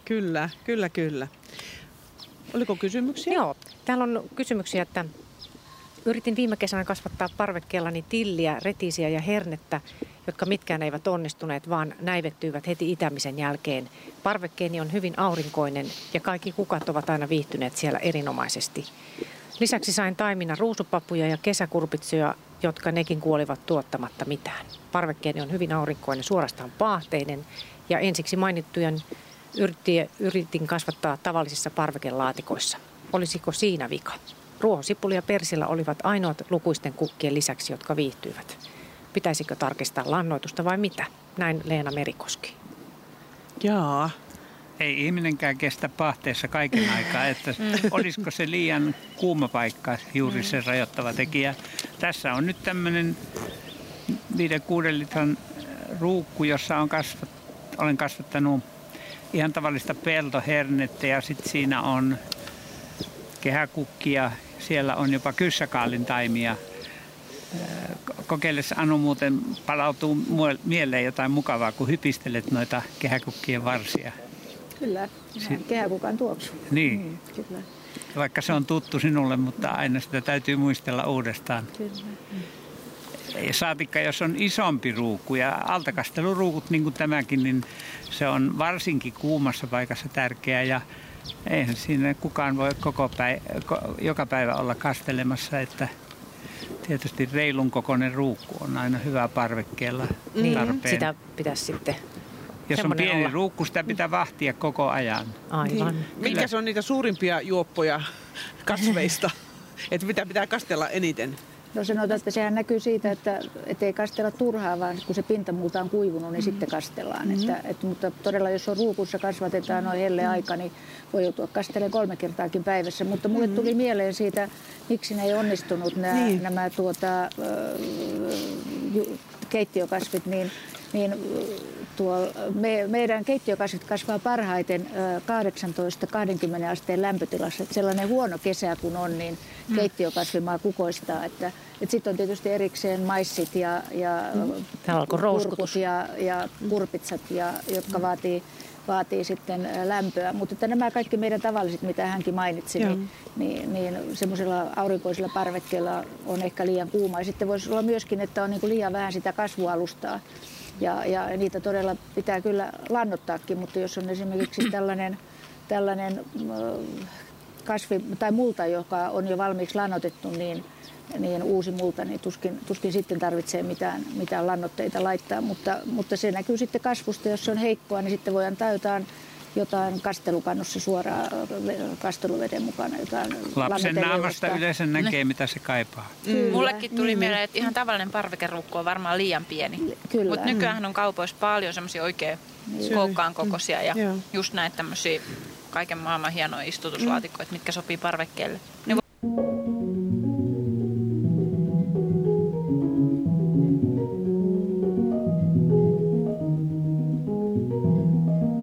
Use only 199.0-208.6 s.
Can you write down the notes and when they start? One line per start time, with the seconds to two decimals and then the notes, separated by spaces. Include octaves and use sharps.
199.23 A#3
199.38 C#5
199.51 A#3
199.66 A#3
199.80 F#3
199.94 F#3
200.09 A#2
200.23 C#4
200.38 B2
200.53 A#4
200.66 A#2
200.81 F#4
200.95 A#2
201.10 D#4
201.24 E3
201.38 F#4
201.52 E3
201.67 E3
201.81 E3
201.95 F#4
202.10 E3
202.24 G#4
202.38 E3
202.53 A#4
202.68 C#3
202.82 E4
202.96 C#3
203.11 E4
203.25 E3
203.39 F#4
203.54 C#3
203.68 C#3
203.82 B2
203.97 A#4
204.11 F#3
204.25 F#3
204.40 G#3
204.54 B4
204.69 F#3
204.82 F#4
204.97 A#3
205.12 D#5
205.26 E3
205.41 E3
205.55 B2
205.70 G#4
205.84 E3
205.97 G#4
206.12 A#3
206.26 D#5
206.40 D#3
206.56 D#3
206.70 D#3
206.84 D#3
206.98 B3
207.12 B3
207.27 G#3
207.41 G#4
207.55 B2
207.70 A#4
207.84 E3
207.98 E3
208.13 B3
208.28 D#5
208.41 A#3